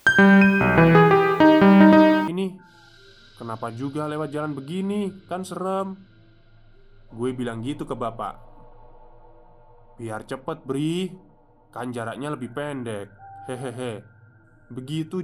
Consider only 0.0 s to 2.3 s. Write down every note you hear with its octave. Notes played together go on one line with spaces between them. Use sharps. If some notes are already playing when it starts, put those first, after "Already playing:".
G6
G3
D#7
B1
E3
G#4
G4
D#4
G3
D#4
D#4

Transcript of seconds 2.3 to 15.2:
ini. Kenapa juga lewat jalan begini? Kan serem. Gue bilang gitu ke bapak. Biar cepet Bri. Kan jaraknya lebih pendek. Hehehe. Begitu